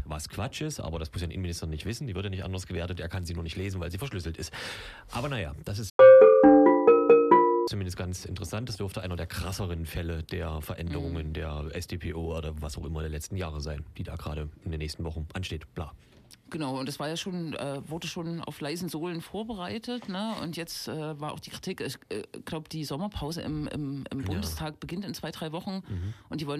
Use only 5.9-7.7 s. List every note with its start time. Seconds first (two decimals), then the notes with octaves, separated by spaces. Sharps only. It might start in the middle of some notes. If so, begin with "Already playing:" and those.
5.99 C5 D6
6.21 A4
6.44 D4
6.66 F4
6.87 A#4
7.10 A#4
7.31 F4